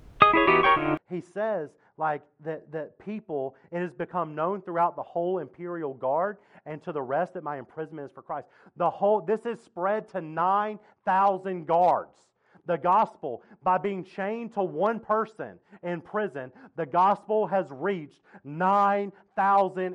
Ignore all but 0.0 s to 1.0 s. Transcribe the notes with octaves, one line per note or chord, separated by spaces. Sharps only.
G#4 D#5 D#6
E4 G#4 C#5
E3 B3 D#4 F#4 G4
A#4 C#5 G5 C#6
D3 D#4 F4